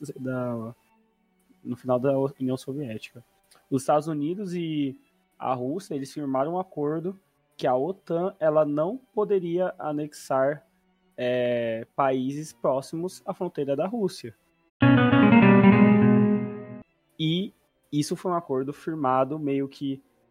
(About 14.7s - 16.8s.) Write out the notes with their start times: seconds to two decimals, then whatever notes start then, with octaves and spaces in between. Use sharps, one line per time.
14.82 B2 C#4
14.97 B3
15.12 B2 C#4
15.23 G#3
15.32 A#3
15.42 B2 G3
15.64 G3
15.72 B2 G#3
16.02 B2